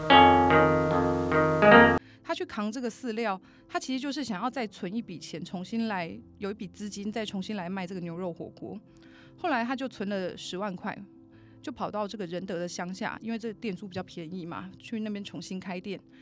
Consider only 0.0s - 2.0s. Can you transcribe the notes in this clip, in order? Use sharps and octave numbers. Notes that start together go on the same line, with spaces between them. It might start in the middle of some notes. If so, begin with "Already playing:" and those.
Already playing: D#3
F2 C#4
D#3
F2
D#3
G#3
F2 A#3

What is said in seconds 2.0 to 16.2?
他去扛这个饲料，他其实就是想要再存一笔钱，重新来有一笔资金，再重新来卖这个牛肉火锅。后来他就存了十万块，就跑到这个仁德的乡下，因为这个店租比较便宜嘛，去那边重新开店。